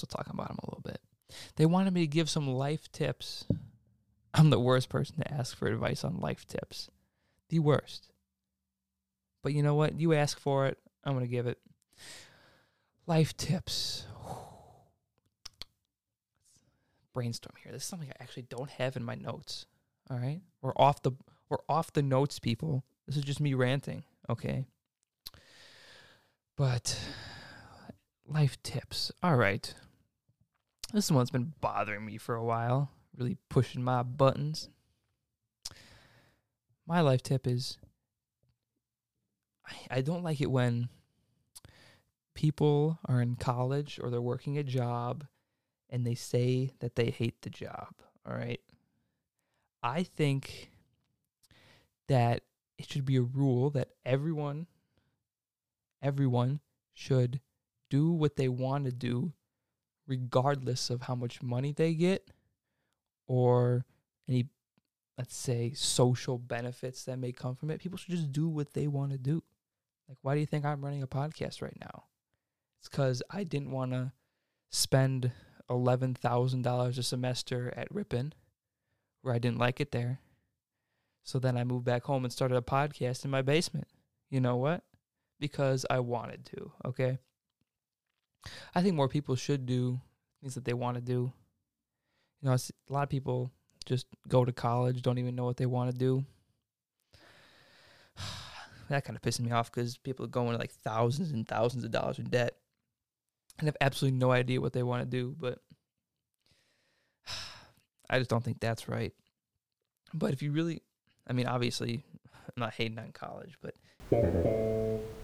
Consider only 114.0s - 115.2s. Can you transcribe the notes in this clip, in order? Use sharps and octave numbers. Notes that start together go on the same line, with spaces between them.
A#2
E2
E2
A2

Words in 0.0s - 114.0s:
we'll talk about them a little bit. They wanted me to give some life tips I'm the worst person to ask for advice on life tips. The worst. But you know what? You ask for it, I'm going to give it. Life tips. Brainstorm here. This is something I actually don't have in my notes. All right? We're off the we're off the notes, people. This is just me ranting, okay? But life tips. All right. This one's been bothering me for a while really pushing my buttons. My life tip is I, I don't like it when people are in college or they're working a job and they say that they hate the job. All right. I think that it should be a rule that everyone, everyone should do what they want to do, regardless of how much money they get or any, let's say, social benefits that may come from it. People should just do what they want to do. Like, why do you think I'm running a podcast right now? It's because I didn't want to spend $11,000 a semester at Ripon, where I didn't like it there. So then I moved back home and started a podcast in my basement. You know what? Because I wanted to, okay? I think more people should do things that they want to do. You know, a lot of people just go to college, don't even know what they want to do. that kind of pisses me off because people are going to like thousands and thousands of dollars in debt and have absolutely no idea what they want to do. But I just don't think that's right. But if you really, I mean, obviously, I'm not hating on college, but